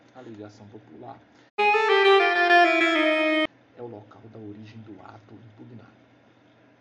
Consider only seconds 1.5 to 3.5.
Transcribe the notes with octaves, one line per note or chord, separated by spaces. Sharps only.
G#4
A4
G4
G4
F4
F4
F4
E4
E4
D#4